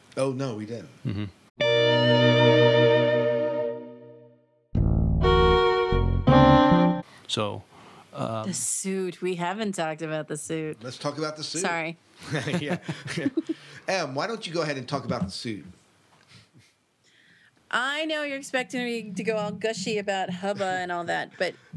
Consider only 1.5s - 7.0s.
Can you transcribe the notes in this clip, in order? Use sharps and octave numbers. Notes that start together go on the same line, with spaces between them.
B2 D#4 A#4 D5
D1 A1
F#4 A#4
F1
D2 C#3 B3 C4 D4
F3